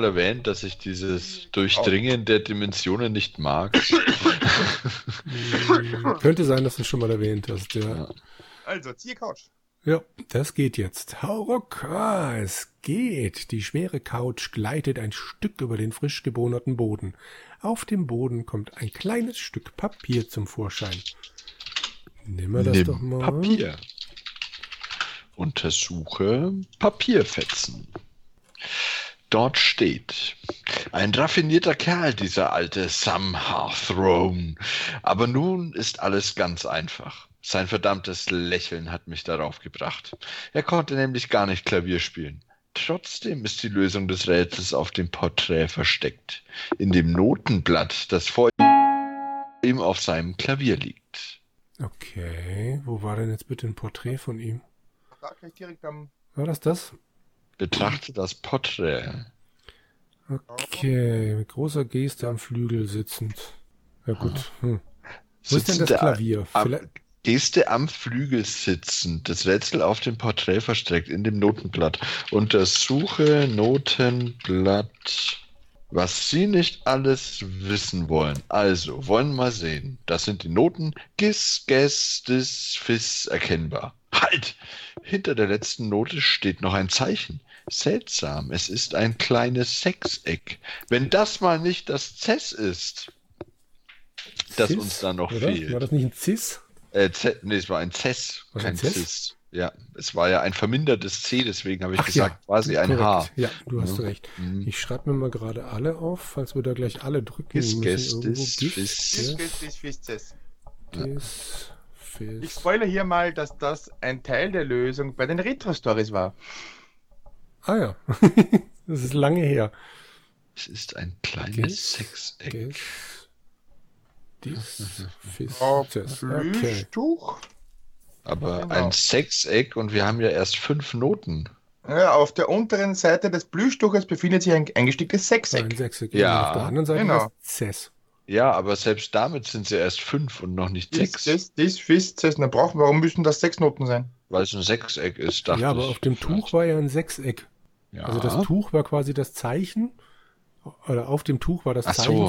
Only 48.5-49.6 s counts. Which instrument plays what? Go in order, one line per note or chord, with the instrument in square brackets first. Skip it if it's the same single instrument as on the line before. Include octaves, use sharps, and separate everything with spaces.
[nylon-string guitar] C#4 E5 G#5